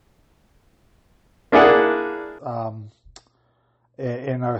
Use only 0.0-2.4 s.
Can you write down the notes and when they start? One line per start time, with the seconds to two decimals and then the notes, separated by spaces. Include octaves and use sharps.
1.52 A#3 D4 E4 G#4 F#5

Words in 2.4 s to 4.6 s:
um, in our